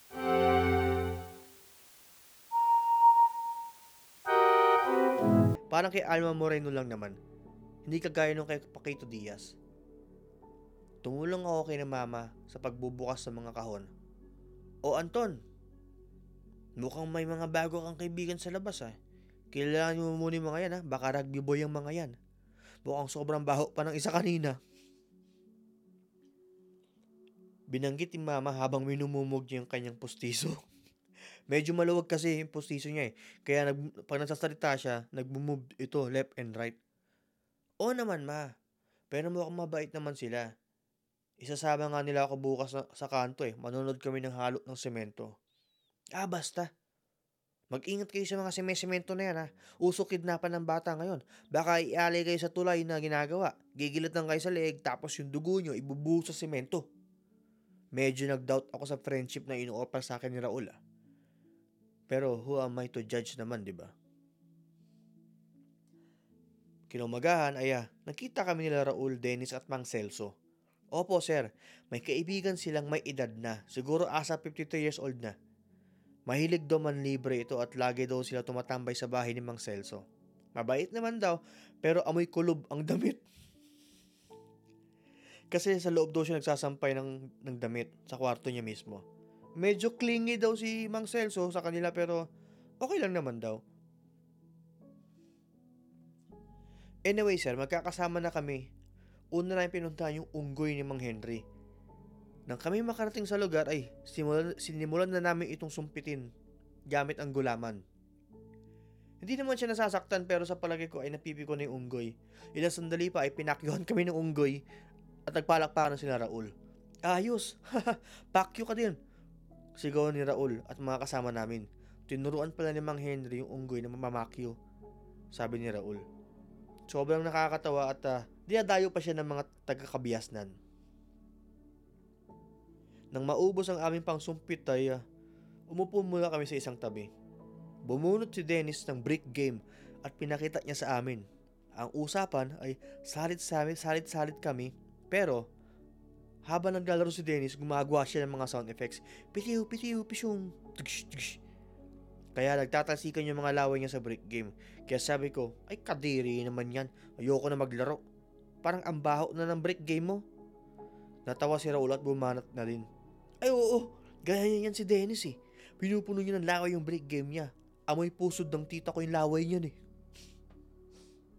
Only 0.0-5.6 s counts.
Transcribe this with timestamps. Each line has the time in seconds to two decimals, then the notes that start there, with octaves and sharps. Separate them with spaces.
0.13 F2 C4 G4 A4 F#5
2.52 A#5
4.27 F#4 G4 A#4 D#5 F#5 G5
4.86 C4 F#4 G4 B4
5.20 G#2 B2 E3 G#3 E4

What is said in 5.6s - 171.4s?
Parang kay Alma Moreno lang naman. Hindi kagaya nung kay Paquito Diaz. Tumulong ako kay na mama sa pagbubukas sa mga kahon. O Anton, mukhang may mga bago kang kaibigan sa labas ah. Kailangan mo muna yung mga yan ha. Baka rugby boy ang mga yan. Mukhang sobrang baho pa ng isa kanina. Binanggit ni mama habang minumumog niya yung kanyang pustiso. Medyo maluwag kasi yung pustiso niya eh. Kaya nag, pag nagsasalita siya, nagmumove ito left and right. Oo naman ma. Pero mukhang mabait naman sila. Isasama nga nila ako bukas sa, sa kanto eh. Manonood kami ng halo ng semento. Ah, basta. Mag-ingat kayo sa mga semesemento na yan ha. Uso kidnapan ng bata ngayon. Baka ialay kayo sa tulay na ginagawa. Gigilit lang kayo sa leeg tapos yung dugo nyo ibubuho sa semento. Medyo nag-doubt ako sa friendship na ino-offer sa akin ni Raul ah. Pero who am I to judge naman, di ba? Kinumagahan ay ah, nakita kami nila Raul, Dennis at Mang Celso. Opo sir, may kaibigan silang may edad na, siguro asa 52 years old na. Mahilig daw man libre ito at lagi daw sila tumatambay sa bahay ni Mang Celso. Mabait naman daw, pero amoy kulob ang damit. Kasi sa loob daw siya nagsasampay ng, ng damit sa kwarto niya mismo. Medyo clingy daw si Mang Celso sa kanila pero okay lang naman daw. Anyway sir, magkakasama na kami. Una na pinuntahan yung unggoy ni Mang Henry. Nang kami makarating sa lugar ay simulan, sinimulan na namin itong sumpitin gamit ang gulaman. Hindi naman siya nasasaktan pero sa palagay ko ay napipiko na yung unggoy. Ilang sandali pa ay pinakyuhan kami ng unggoy at nagpalakpakan na sila Raul. Ayos! Pakyo ka din! Sigaw ni Raul at mga kasama namin. Tinuruan pala ni Mang Henry yung unggoy na mamamakyo. Sabi ni Raul. Sobrang nakakatawa at uh, dinadayo pa siya ng mga taga-kabiyasnan. Nang maubos ang aming pangsumpit ay uh, umupo muna kami sa isang tabi. Bumunot si Dennis ng brick game at pinakita niya sa amin. Ang usapan ay salit-salit salit-salit kami pero habang naglalaro si Dennis gumagawa siya ng mga sound effects. Pitiw, pitiw, pisyong. Tugsh, tugsh. Kaya nagtatalsikan yung mga laway niya sa brick game. Kaya sabi ko, ay kadiri naman yan. Ayoko na maglaro. Parang ang baho na ng brick game mo. Natawa si Raul at bumanat na din. Ay oo, gaya niya yan si Dennis eh. Pinupuno niya ng laway yung brick game niya. Amoy pusod ng tita ko yung laway niyan eh.